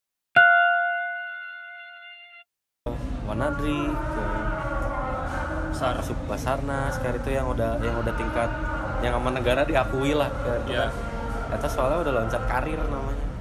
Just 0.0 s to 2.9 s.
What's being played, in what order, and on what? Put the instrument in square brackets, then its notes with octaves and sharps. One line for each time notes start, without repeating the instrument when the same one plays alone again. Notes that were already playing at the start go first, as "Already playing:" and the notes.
[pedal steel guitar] F5 [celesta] F#6